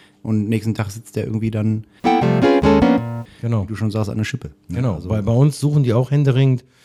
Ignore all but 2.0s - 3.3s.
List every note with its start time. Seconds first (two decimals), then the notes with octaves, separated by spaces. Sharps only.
2.04 A#3 B3 E4 A4 F#5 G5
2.21 C3 F3 G3 A3
2.42 C4 C#4 F4 G#4 B4
2.62 D#2 G#3 C#4 A4
2.82 F3 A#3 B3 C#4 D4
2.98 A#2